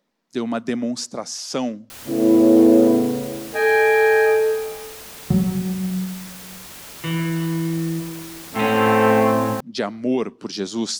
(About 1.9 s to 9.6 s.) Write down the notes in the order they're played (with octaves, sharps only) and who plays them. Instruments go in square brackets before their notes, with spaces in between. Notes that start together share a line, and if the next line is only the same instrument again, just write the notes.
[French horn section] A2 C#3 B3 E4
[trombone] A4 [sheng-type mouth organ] D#5 G5 G#5
[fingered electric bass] F#3
[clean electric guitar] E3
[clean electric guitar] A2 C#4 [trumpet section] A3 C4